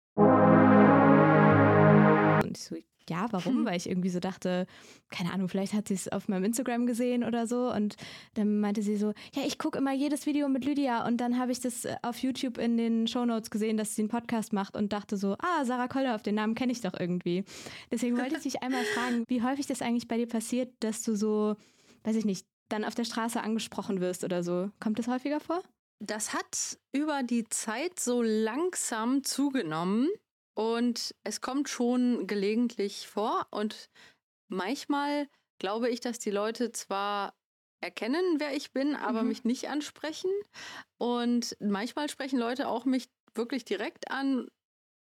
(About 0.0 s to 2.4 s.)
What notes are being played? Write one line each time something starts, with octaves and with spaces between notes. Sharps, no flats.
G#2 E3 G#3 C4
D#3 G#3 C#4
G#2 D#3 G#3